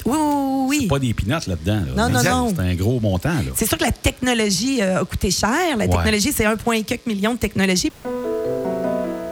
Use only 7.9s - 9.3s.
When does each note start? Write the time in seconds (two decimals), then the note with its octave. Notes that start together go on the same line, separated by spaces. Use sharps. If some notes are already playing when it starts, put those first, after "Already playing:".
8.05 B3 B4
8.24 E4 A4
8.45 C3 B4
8.65 F#3 E5
8.84 B3 D#5
9.04 E4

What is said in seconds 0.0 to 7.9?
Oui, oui, oui. C'est pas des pinottes là-dedans. là. Non, non, C'est- non. C'est un gros montant. C'est sûr que la technologie euh, a coûté cher. La Ouais. technologie, c'est 1,4 million de technologie.